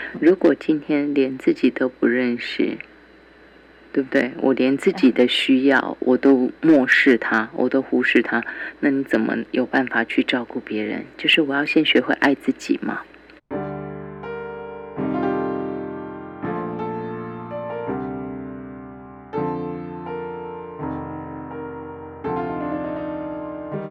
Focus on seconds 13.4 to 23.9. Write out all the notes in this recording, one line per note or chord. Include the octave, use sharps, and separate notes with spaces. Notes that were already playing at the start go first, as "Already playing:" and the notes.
D2 D3 G3 D5
A#4
F2 C3 D#3 G3
D#4
F4
G4
A4
A#1 A#2 F3 A3
A4
D5
A#4
D2 C3 G3
F2 D3 F3 A4
A#4
F1 F2 D#3
A#4
D2 C3 F3 A4
F4
D#4
D4
D4
D#4
D#4
D#3 G3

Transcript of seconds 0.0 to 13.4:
如果今天连自己都不认识。对不对？我连自己的需要我都漠视它，我都忽视它，那你怎么有办法去照顾别人？就是我要先学会爱自己嘛，